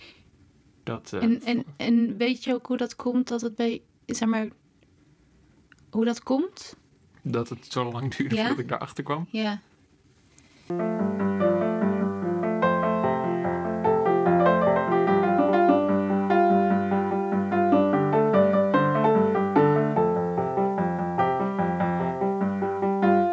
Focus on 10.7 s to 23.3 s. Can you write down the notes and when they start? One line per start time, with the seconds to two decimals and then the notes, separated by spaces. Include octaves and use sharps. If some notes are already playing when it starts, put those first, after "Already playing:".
Already playing: F3
10.79 A3
10.99 G2
11.19 G2
11.40 F3 D5
11.61 A3
11.81 G2
12.01 G2
12.22 F3
12.43 A3
12.62 F2 C5
12.83 A3
13.03 C3
13.24 F3
13.44 F2
13.65 A3
13.84 C3 A4
14.05 F3 G4
14.26 F2 F4
14.40 D5
14.46 A3 C5
14.61 D5
14.67 C3
14.76 C5
14.87 F3 G4
15.07 G2 G4
15.23 G3 F4
15.38 D4
15.48 G3 F4
15.68 G2 D4
15.89 G2
16.10 G3
16.30 G3 F4
16.50 G2
16.70 G2
16.91 G3
17.11 G3
17.32 G2
17.51 G2 F4
17.72 G2 D4
17.93 D3 G4
18.13 A3 A4
18.33 G2 D5
18.53 G2 D5
18.74 D3 C5
18.95 A3
19.04 A4
19.15 G2
19.35 G2 G4
19.56 D3 A4
19.76 A3
19.96 F2 A4
20.16 F2
20.37 C3
20.57 G3
20.78 F2
20.99 F2
21.18 C3 G4
21.39 G3
21.59 F2
21.80 F2
21.99 C3
22.21 G3
22.41 G2
22.62 G3
22.82 G3
23.02 G2 F4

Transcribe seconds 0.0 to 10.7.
Dat, eh, En, en, en weet je ook hoe dat komt dat het bij, zeg maar, hoe dat komt? dat het zo lang duurde Ja? voordat ik daarachter kwam. Ja.